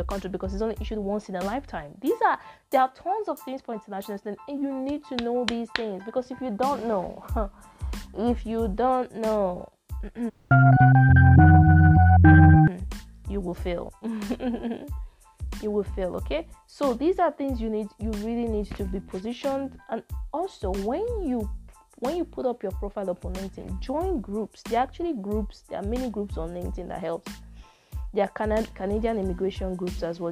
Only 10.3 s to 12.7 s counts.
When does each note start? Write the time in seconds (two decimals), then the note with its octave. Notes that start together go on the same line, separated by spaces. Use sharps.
10.51 C3 F5
10.73 F#5
10.80 C3
10.95 G5
11.09 F2
11.16 G5
11.37 D#3 F#5
11.66 F2
11.95 F2
12.24 D#3 G5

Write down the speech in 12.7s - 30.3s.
you will fail. You will fail okay? So these are things you need you really need to be positioned. And also when you when you put up your profile up on linkedin join groups. There are actually groups there are many groups on linkedin that helps. There are Canad- canadian immigration groups as well.